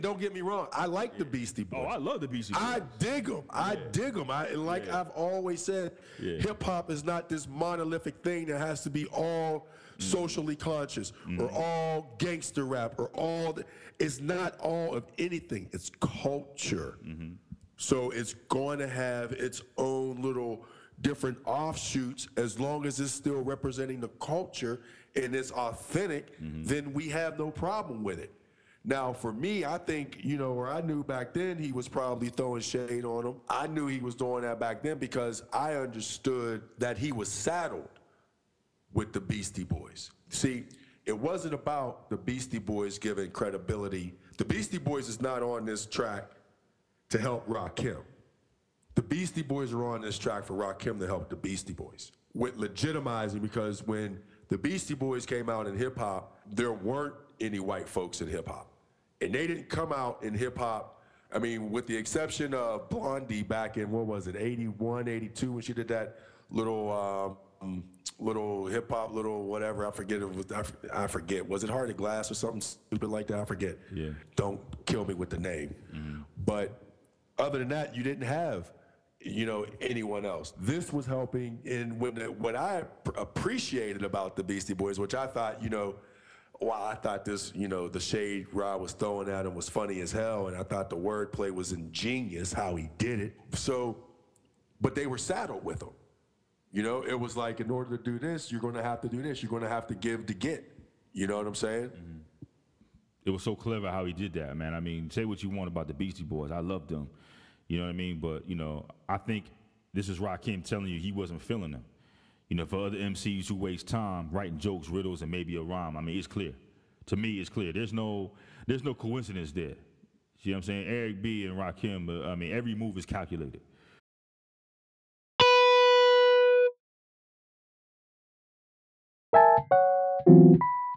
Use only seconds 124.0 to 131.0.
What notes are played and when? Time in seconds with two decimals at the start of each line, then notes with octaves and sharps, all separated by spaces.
125.41 B4
129.33 A#4 E5 G#5 A5
129.71 C#5 F#5
130.26 E3 F#3 B3 C4 F4 F#4
130.61 B5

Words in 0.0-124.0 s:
don't get me wrong. I like the Beastie Boys. Oh, I love the Beastie Boys. I dig them. I dig them. I like Yeah. I've always said, Yeah. hip hop is not this monolithic thing that has to be all Mm. socially conscious or all gangster rap or all. The, it's not all of anything. It's culture. Mm-hmm. So it's going to have its own little different offshoots as long as it's still representing the culture and it's authentic, mm-hmm. then we have no problem with it. Now, for me, I think, you know, or I knew back then he was probably throwing shade on him. I knew he was doing that back then because I understood that he was saddled with the Beastie Boys. See, it wasn't about the Beastie Boys giving credibility. The Beastie Boys is not on this track to help Rakim. The Beastie Boys are on this track for Rakim to help the Beastie Boys. With legitimizing, because when the Beastie Boys came out in hip hop, there weren't any white folks in hip hop. And they didn't come out in hip hop, I mean, with the exception of Blondie back in, what was it, 81, 82, when she did that little, um, little hip hop, little whatever, I forget it was, I forget. Was it Heart of Glass or something stupid like that? I forget. Yeah. Don't kill me with the name. But other than that, you didn't have, you know, anyone else. This was helping. And what I appreciated about the Beastie Boys, which I thought, you know, while I thought this, you know, the shade Rod was throwing at him was funny as hell, and I thought the wordplay was ingenious how he did it. So but they were saddled with them. You know, it was like in order to do this, you're going to have to do this. You're going to have to give to get. You know what I'm saying? Mm-hmm. it was so clever how he did that, man. I mean, say what you want about the Beastie Boys. I love them. You know what I mean? But, you know, I think this is Rakim telling you he wasn't feeling them. You know, for other MCs who waste time writing jokes, riddles, and maybe a rhyme, I mean, it's clear. To me, it's clear. There's no there's no coincidence there. See what I'm saying? Eric B and Rakim, uh, I mean, every move is calculated.